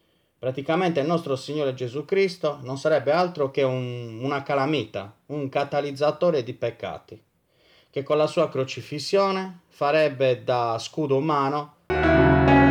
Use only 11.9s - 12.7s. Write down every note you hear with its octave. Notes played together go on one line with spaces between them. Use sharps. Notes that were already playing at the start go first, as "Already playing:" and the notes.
Already playing: D#2 F#4
E4
C#3 F#3
C#4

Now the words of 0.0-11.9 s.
Praticamente il nostro Signore Gesù Cristo non sarebbe altro che un, una calamita, un catalizzatore di peccati che con la sua crocifissione farebbe da scudo umano